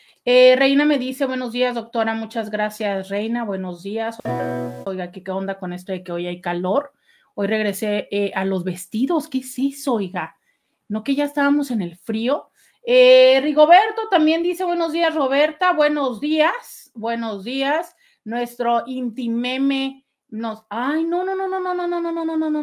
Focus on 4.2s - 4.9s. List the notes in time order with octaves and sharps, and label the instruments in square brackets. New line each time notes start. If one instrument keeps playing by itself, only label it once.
[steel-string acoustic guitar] B2 B3 E4 [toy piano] E5
[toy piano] C#5